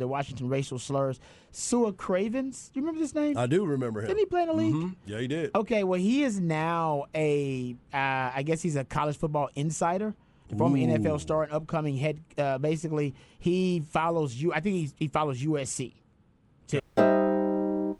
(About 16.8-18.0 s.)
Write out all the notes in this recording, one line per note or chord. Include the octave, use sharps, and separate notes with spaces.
G3 D#4 C5 D#5 E5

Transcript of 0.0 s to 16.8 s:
the Washington racial slurs. Sua Cravens. Do you remember this name? I do remember him. Didn't he play in the league? Mhm. Yeah, he did. Okay, well, he is now a, uh, I guess he's a college football insider, the former Ooh. NFL star and upcoming head. Uh, basically, he follows you. I think he, he follows USC too.